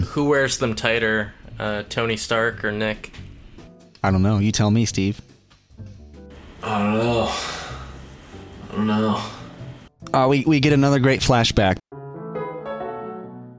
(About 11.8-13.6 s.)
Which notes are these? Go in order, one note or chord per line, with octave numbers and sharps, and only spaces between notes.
C#3
E3 A3
D#3 G#4 B4
A3
A4 C#5
B2 F#4 A4
F#3 A3
B2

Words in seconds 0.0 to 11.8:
Who wears them tighter, uh, Tony Stark or Nick? I don't know. You tell me, Steve. I don't know. I don't know. Uh, we, we get another great flashback.